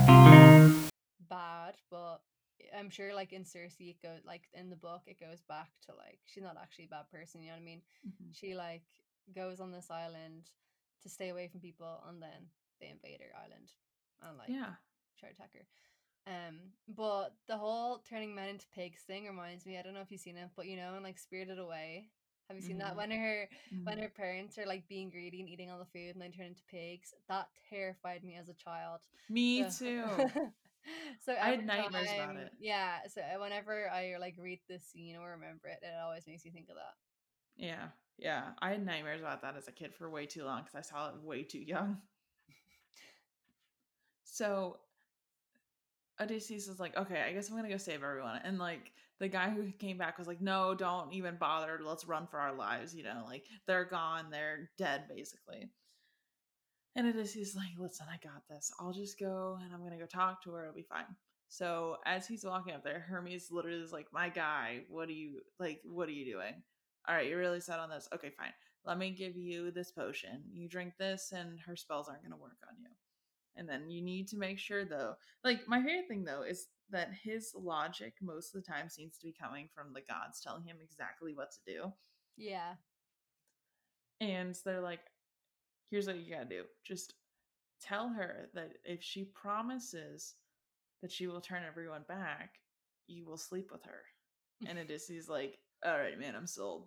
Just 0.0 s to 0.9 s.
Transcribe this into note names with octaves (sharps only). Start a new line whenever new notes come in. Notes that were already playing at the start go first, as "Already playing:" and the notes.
Already playing: C2
C3 F4
D#3
D#4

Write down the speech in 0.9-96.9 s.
bad but i'm sure like in Circe it goes like in the book it goes back to like she's not actually a bad person you know what i mean Mm-hmm. she like goes on this island to stay away from people and then they invade her island and like Yeah. try to attack her um but the whole turning men into pigs thing reminds me i don't know if you've seen it but you know in like spirited away have you seen that Mhm. when her Mhm. when her parents are like being greedy and eating all the food and then turn into pigs that terrified me as a child Me So- too. so I had nightmares about it. yeah so uh, whenever i like read this scene or remember it it always makes you think of that Yeah, yeah. I had nightmares about that as a kid for way too long because I saw it way too young. so Odysseus is like, okay, I guess I'm gonna go save everyone. And like the guy who came back was like, no, don't even bother. Let's run for our lives. You know, like they're gone. They're dead, basically. And Odysseus is like, listen, I got this. I'll just go and I'm gonna go talk to her. It'll be fine. So as he's walking up there, Hermes literally is like, my guy, what are you like? What are you doing? All right, you're really set on this. Okay, fine. Let me give you this potion. You drink this, and her spells aren't going to work on you. And then you need to make sure, though, like my favorite thing though is that his logic most of the time seems to be coming from the gods telling him exactly what to do. yeah And they're like, here's what you gotta do. Just tell her that if she promises that she will turn everyone back, you will sleep with her. And Odysseus like, all right, man, I'm sold.